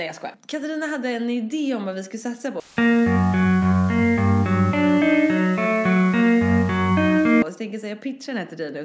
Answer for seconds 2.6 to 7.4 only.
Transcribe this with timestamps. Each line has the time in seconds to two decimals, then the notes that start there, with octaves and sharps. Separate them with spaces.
2.78 A#3
3.06 F#2
3.34 F#3
3.62 F#2
3.90 A#3
4.18 G2
4.46 F#3
4.73 D4
5.02 D#4
5.30 F#3
5.58 A3
5.85 F#3
6.14 A#3
6.41 F#2
6.69 F#3
6.97 D#4
7.25 A#3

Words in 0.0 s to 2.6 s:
Nej jag skojar. Katarina hade en idé om vad vi skulle satsa på.